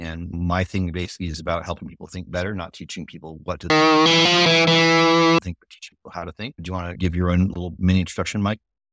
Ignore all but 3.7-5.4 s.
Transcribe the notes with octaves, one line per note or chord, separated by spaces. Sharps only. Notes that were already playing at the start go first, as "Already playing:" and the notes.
Already playing: D#3
E3
F3
E3
E3